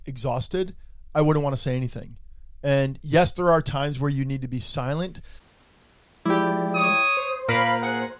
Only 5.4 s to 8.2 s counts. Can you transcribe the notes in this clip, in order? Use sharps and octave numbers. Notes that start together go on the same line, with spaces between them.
F3 G#3 E4 G4 D5
C#5 D#6
C5
A#2 A#3 A#4 B4 F5 B5
G#4 F#5